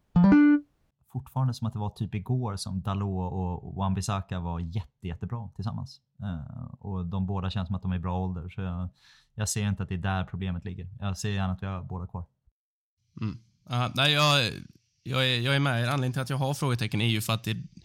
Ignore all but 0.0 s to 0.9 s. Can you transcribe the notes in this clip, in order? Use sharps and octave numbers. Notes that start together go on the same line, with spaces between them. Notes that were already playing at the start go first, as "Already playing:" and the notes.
F3
G3
D4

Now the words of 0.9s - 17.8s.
fortfarande som att det var typ igår som Dalot och Wan-Bissaka var jätte, jättebra tillsammans. Eh, och de båda känns som att de är i bra ålder, så jag, jag ser inte att det är där problemet ligger. Jag ser gärna att vi har båda kvar. Mm. Uh, nej, jag, jag, är, jag är med. Anledningen till att jag har frågetecken är ju för att det,